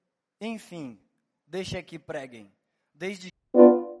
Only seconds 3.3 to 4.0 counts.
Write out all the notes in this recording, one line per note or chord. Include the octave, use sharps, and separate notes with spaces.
B3 D4 F4 B4 D5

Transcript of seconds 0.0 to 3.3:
Enfim, deixa que preguem, desde